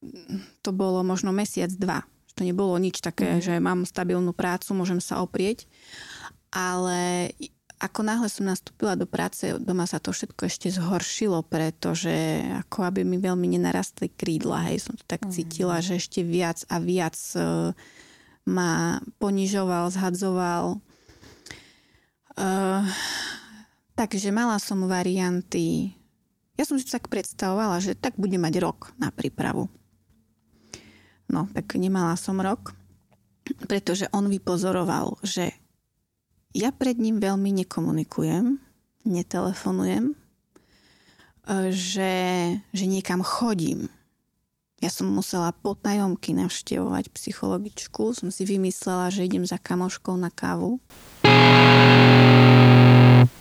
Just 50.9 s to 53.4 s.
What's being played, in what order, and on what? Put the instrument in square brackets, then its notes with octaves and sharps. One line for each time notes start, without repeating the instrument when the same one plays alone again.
[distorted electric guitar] B2 G#4